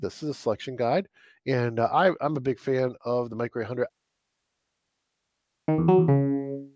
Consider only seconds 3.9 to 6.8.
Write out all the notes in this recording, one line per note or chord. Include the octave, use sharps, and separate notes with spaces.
D#3
E2
F#3
E2
C#3